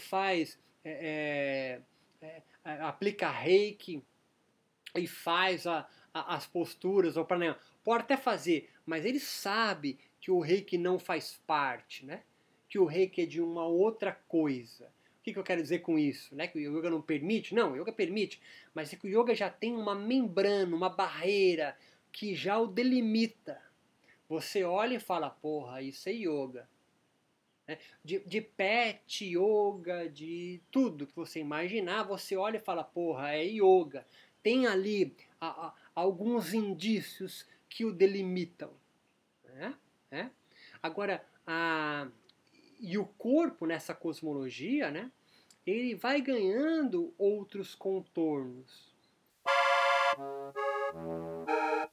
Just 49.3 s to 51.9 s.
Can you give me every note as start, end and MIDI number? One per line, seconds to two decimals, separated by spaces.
49.47 50.12 73
49.47 50.12 77
49.47 50.12 81
49.47 50.12 83
49.47 50.12 84
49.47 50.12 86
50.16 50.49 49
50.56 50.89 68
50.56 50.89 73
50.90 51.44 40
51.47 51.83 63
51.47 51.83 69
51.47 51.83 70
51.47 51.83 79
51.47 51.83 80